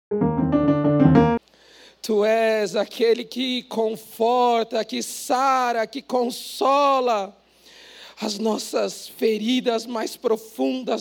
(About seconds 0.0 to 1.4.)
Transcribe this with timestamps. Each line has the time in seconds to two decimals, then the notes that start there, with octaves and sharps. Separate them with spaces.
0.11 G#3
0.21 D#2 A#3
0.37 D#2 C4
0.52 D4
0.63 D3 D4
0.84 D3 D4
1.00 C4
1.05 D#2
1.15 A#3